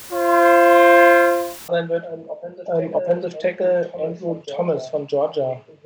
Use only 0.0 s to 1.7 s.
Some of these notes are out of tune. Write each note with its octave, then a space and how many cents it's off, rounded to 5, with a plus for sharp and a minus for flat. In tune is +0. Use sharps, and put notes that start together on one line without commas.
F4 -30 C5 +10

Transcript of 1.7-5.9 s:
sein wird. Ähm, Offensive Tackle Andrew Thomas von Georgia,